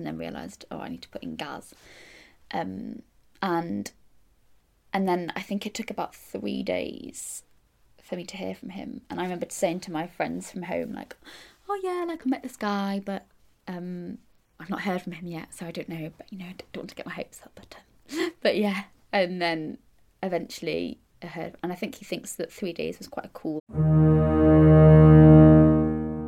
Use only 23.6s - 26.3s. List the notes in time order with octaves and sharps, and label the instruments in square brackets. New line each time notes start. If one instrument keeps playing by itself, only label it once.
[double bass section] D#2 D#3